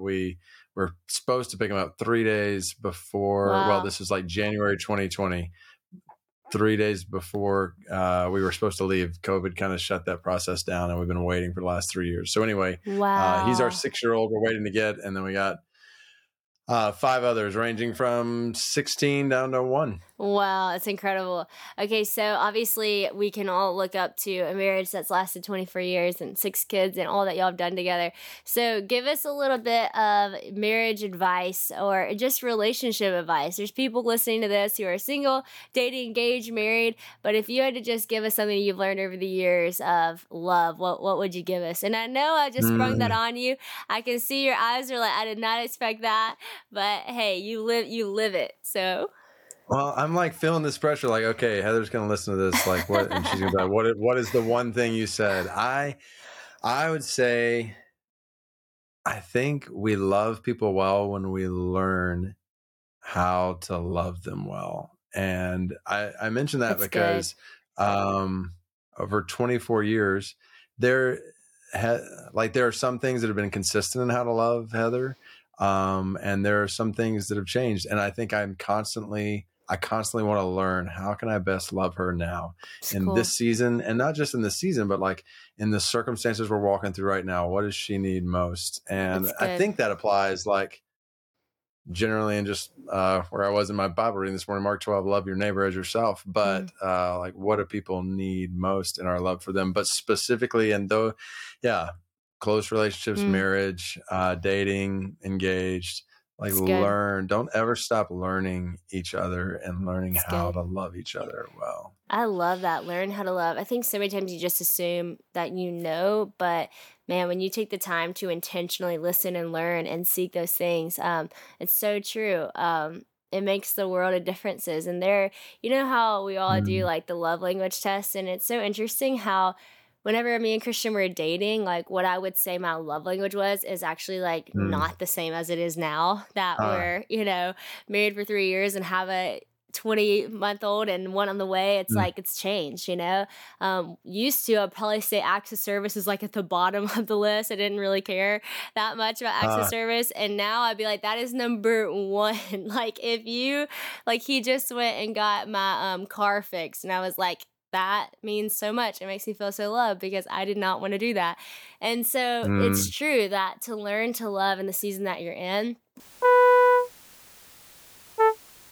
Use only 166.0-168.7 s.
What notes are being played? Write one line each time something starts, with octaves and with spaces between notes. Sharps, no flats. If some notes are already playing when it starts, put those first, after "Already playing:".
B4
A4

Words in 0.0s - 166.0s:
We were supposed to pick him up three days before. Wow. Well, this was like January 2020 three days before uh, we were supposed to leave, COVID kind of shut that process down, and we've been waiting for the last three years. So anyway, wow. Uh, he's our six year old. We're waiting to get, and then we got uh, five others, ranging from 16 down to one. Wow, that's incredible. Okay, so obviously we can all look up to a marriage that's lasted 24 years and six kids and all that y'all have done together. So give us a little bit of marriage advice or just relationship advice. There's people listening to this who are single, dating, engaged, married, but if you had to just give us something you've learned over the years of love, what what would you give us? And I know I just mm. sprung that mm. on you. I can see your eyes are like I did not expect that, but hey, you live you live it. So well, I'm like feeling this pressure. Like, okay, Heather's going to listen to this. Like, what? And she's going to be like, "What? What is the one thing you said?" I, I would say, I think we love people well when we learn how to love them well. And I, I mentioned that That's because, um, over 24 years, there, ha- like, there are some things that have been consistent in how to love Heather, um, and there are some things that have changed. And I think I'm constantly I constantly want to learn how can I best love her now in cool. this season and not just in this season, but like in the circumstances we're walking through right now. What does she need most? And I think that applies like generally and just uh, where I was in my Bible reading this morning, Mark 12, love your neighbor as yourself. But mm-hmm. uh, like what do people need most in our love for them? But specifically in though, yeah, close relationships, mm-hmm. marriage, uh, dating, engaged like learn. Don't ever stop learning each other and learning That's how good. to love each other well. I love that. Learn how to love. I think so many times you just assume that you know but man when you take the time to intentionally listen and learn and seek those things um, it's so true. Um, it makes the world of differences. And there you know how we all mm. do like the love language test? And it's so interesting how whenever me and Christian were dating, like what I would say my love language was is actually like mm. not the same as it is now that uh. we're, you know, married for three years and have a 20 month old and one on the way it's mm. like it's changed you know um, used to i'd probably say acts of service is like at the bottom of the list i didn't really care that much about acts of uh. service and now i'd be like that is number one like if you like he just went and got my um, car fixed and i was like that means so much. It makes me feel so loved because I did not want to do that. And so mm. it's true that to learn to love in the season that you're in